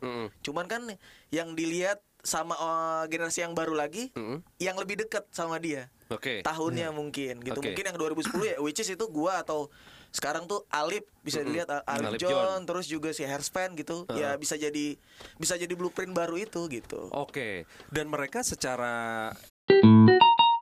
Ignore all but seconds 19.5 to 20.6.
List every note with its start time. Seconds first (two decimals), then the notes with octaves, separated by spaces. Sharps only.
19.70 G4
19.83 A2
20.08 F#4
20.21 A#5
20.39 A#5